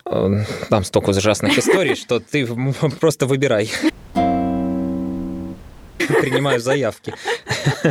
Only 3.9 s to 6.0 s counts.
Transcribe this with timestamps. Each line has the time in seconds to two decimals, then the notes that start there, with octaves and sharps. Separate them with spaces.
4.15 F#2 F#3 C4 E4 D#5 F5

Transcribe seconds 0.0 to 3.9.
э, Там столько ужасных историй, что ты просто выбирай,